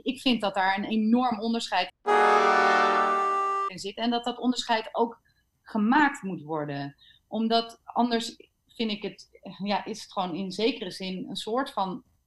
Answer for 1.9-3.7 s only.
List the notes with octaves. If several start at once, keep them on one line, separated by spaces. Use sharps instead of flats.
G3 A#3 D#4 F#4 G#4 A4
G4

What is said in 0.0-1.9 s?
ik vind dat daar een enorm onderscheid